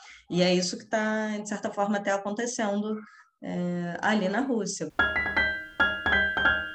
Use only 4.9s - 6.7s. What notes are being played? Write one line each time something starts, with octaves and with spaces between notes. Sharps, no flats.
F6 G#6
B6
G#6
G6 B6
F6 G#6
G#6
G6 B6
G6
F6 G#6